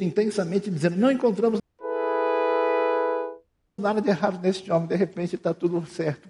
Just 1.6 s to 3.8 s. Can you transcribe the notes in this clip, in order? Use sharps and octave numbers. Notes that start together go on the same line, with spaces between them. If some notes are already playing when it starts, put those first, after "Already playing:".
E4 G#4 A4 B4